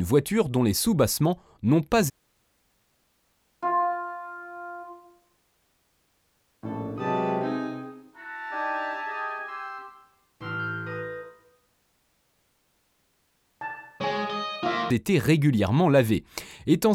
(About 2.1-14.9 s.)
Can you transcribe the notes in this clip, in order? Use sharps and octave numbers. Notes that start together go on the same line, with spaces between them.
F4
A#1 A2 C#4 D4 A4
C3 F#3 G#3 G4 B4 A5 D#6
C4 D#4 G#4 G#5
E4 F#4 A5 A#5
D4 D#4 G4 G#5
G4 G#4 D#5
G4 C6 E6
A1 C6 E6 F6
G6
B4 A#5 D#6
A5
G#3 C#5 G#5
D#5
D#2 A#3 F4 E5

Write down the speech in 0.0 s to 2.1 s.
voiture dont les sous-bassements n'ont pas